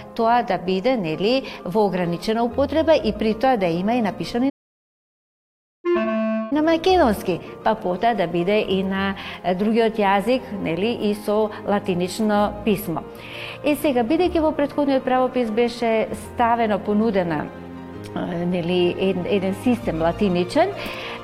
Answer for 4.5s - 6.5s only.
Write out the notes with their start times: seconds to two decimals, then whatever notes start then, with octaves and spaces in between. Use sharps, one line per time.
5.85 F4
5.95 A3
6.06 A3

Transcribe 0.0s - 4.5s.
тоа да биде нели во ограничена употреба и при тоа да има и напишано и